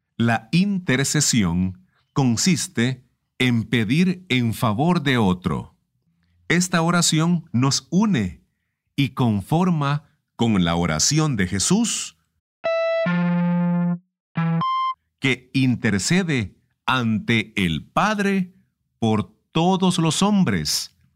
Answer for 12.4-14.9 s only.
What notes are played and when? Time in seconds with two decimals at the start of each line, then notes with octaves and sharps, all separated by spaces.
12.65 E5
13.06 F3
14.37 E3
14.61 C6